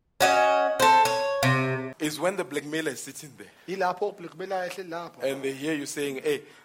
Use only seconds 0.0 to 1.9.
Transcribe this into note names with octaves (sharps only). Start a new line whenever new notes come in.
C#4 F#4 D#5
A4 C5
C#5
C3